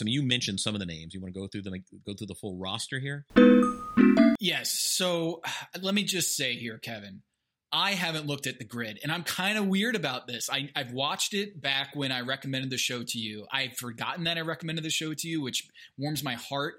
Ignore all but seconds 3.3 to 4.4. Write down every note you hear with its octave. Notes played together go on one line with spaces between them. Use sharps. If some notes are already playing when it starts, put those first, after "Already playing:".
G#3 B3 D#4 E4 B4
D#6
G#3 B3 C#4 E4 F#4
A#3 C#4 D4 E5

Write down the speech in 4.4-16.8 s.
Yes. So let me just say here, Kevin, I haven't looked at the grid, and I'm kind of weird about this. I, I've watched it back when I recommended the show to you. I've forgotten that I recommended the show to you, which warms my heart.